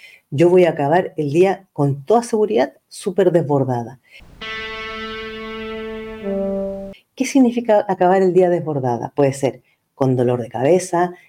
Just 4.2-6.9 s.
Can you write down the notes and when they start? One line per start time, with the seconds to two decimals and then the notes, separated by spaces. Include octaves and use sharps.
4.42 A3
6.23 G3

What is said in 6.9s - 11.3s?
¿Qué significa acabar el día desbordada? Puede ser con dolor de cabeza,